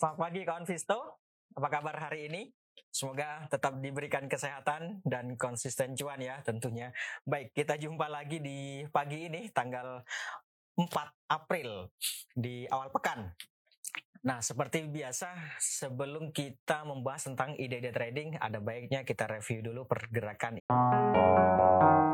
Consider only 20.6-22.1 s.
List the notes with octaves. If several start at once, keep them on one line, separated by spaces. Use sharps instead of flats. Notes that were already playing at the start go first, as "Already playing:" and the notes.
B2
G#3
F#2 A#4
F#3
F#2
D#3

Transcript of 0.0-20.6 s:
Selamat pagi kawan Visto. Apa kabar hari ini? Semoga tetap diberikan kesehatan dan konsisten cuan ya tentunya. Baik, kita jumpa lagi di pagi ini tanggal 4 April di awal pekan. Nah, seperti biasa, sebelum kita membahas tentang ide-ide trading, ada baiknya kita review dulu pergerakan